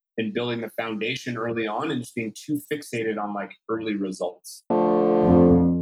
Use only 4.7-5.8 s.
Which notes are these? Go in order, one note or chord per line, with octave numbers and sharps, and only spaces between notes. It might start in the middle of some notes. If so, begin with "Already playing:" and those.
Already playing: D3 F3 A3
F2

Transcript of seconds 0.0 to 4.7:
in building the foundation early on and just being too fixated on like early results.